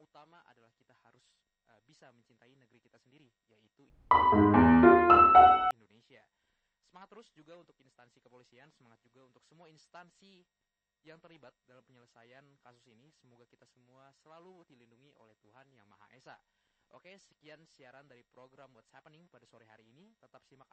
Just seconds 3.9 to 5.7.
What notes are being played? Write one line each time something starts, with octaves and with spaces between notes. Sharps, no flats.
B5
G#2
E2
F4
E6
F#5